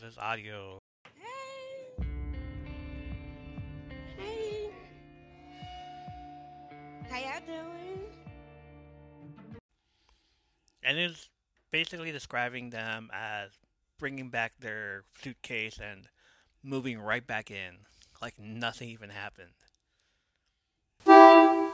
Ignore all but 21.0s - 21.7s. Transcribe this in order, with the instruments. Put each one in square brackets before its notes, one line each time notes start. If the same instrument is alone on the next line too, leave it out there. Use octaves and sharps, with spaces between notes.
[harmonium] E4 [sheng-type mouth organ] G4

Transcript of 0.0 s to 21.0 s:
this audio. Hey. Hey. How y'all doing? and it's basically describing them as bringing back their suitcase and moving right back in, like nothing even happened.